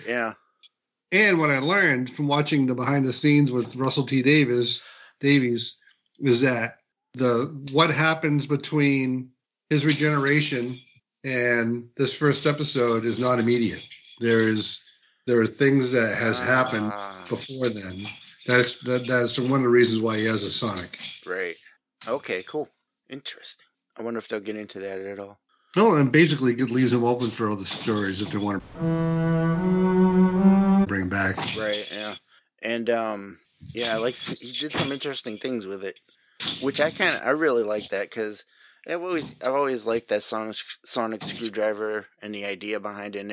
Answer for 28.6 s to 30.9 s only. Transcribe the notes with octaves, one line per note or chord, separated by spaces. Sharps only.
E3
F#3
G3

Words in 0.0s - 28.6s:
Yeah. And what I learned from watching the behind the scenes with Russell T Davies, Davies, is that the what happens between his regeneration and this first episode is not immediate. There is there are things that has happened Ah. before then. That's that, that's one of the reasons why he has a Sonic. Right. Okay. Cool. Interesting. I wonder if they'll get into that at all. No, and basically it leaves him open for all the stories if they want to